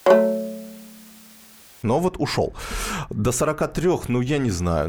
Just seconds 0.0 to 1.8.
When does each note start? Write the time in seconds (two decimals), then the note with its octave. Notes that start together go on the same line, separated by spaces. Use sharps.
0.06 F#3 A3